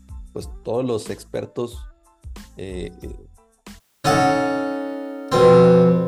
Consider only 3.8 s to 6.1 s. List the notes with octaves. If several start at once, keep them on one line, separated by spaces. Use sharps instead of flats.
C#4 D#4 A4 F#5
F2 B2 C4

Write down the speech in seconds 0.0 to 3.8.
pues todos los expertos eh, eh,